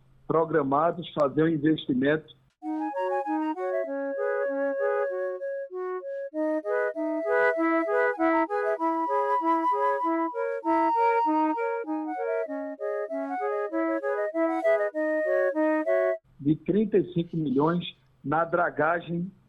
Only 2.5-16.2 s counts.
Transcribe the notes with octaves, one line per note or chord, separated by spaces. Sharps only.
D#4 F#5
G#5
F#4 C#5 A#5
G#5
D#4 G#5
A#5
F#4 C#5 F#5
E5
C#4 C#5
G#4 B4
C#4
G#4 B4
F#4
C#5
F#4
C#5
D#4 D#5
G#4 B4 D#5
D#4 E5
G#4 B4
E4
G#4 B4
G#5
E4 F#5
A#5
G#4 B4 G#5
E5
E4 B5
G#4 C#5
E4
G#4 C#5
E4
A#4 C#5
E4 A#5
A#4 C#5
D#4
A#4 C#5
D#4 G#5
F#5
A#4 C#5
E5
C#4 D#5
G#4 C#5 D#5
C#4 E5
F#5
G#4 C#5
D#5
E4 C#5
C#5
G#4 B4 C#5
D#5
E4 E5
F#5
G#4 B4 E5
D#5
D#4 D#5
F#4 C#5
D#4 D#5
F#4 C#5 E5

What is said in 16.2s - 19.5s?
de 35 milhões na dragagem